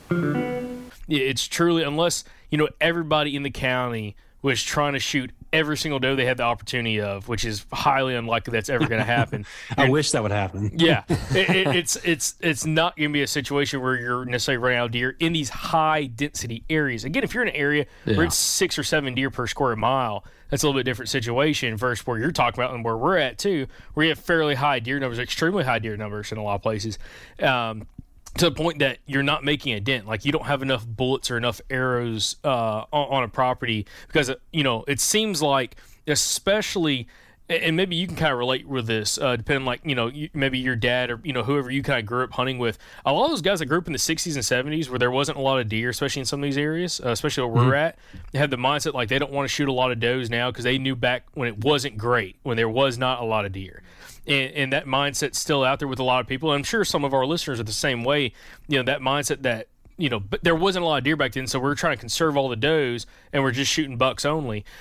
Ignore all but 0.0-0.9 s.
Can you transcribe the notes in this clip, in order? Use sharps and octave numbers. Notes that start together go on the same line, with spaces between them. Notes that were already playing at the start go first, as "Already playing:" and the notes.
F3
D3
B3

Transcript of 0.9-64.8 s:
it's truly unless you know everybody in the county was trying to shoot every single doe they had the opportunity of, which is highly unlikely that's ever going to happen. I and, wish that would happen. yeah, it, it, it's it's it's not going to be a situation where you're necessarily running out of deer in these high density areas. Again, if you're in an area yeah. where it's six or seven deer per square mile, that's a little bit different situation versus where you're talking about and where we're at too, where you have fairly high deer numbers, extremely high deer numbers in a lot of places. Um, to the point that you're not making a dent. Like you don't have enough bullets or enough arrows uh, on, on, a property because you know it seems like, especially, and maybe you can kind of relate with this, uh, depending like you know you, maybe your dad or you know whoever you kind of grew up hunting with. A lot of those guys that grew up in the 60s and 70s where there wasn't a lot of deer, especially in some of these areas, uh, especially where mm-hmm. we're at, they have the mindset like they don't want to shoot a lot of does now because they knew back when it wasn't great when there was not a lot of deer and, and that mindset's still out there with a lot of people. And I'm sure some of our listeners are the same way. You know, that mindset that you know, but there wasn't a lot of deer back then, so we're trying to conserve all the does, and we're just shooting bucks only.